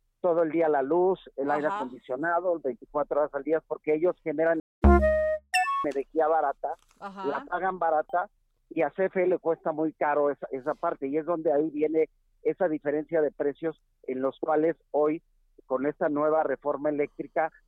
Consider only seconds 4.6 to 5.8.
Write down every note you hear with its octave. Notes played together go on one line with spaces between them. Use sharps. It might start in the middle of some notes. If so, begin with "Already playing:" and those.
C#2 F4
D#5
F#5 A6 E7
C#6